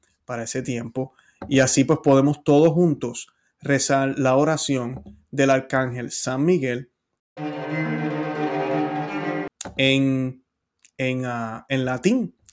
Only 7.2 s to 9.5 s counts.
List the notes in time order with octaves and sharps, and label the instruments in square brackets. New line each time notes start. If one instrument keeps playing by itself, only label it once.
[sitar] D3 [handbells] C5
[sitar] C3
[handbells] C5
[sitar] D#3
[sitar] D3 [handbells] A#3
[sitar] D3
[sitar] D3 [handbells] C5
[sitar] D3
[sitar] D3 [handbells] G4
[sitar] C3
[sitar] C3 [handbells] G#5
[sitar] D3
[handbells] D4
[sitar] D3
[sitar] G3 [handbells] G4
[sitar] F3
D3